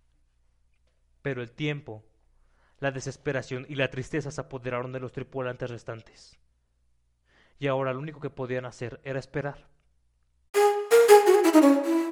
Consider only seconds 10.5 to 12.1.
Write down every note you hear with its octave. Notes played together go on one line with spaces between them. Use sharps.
G#4
A#4
G#4
F#4
G#4
E4
D#4
C#4
E4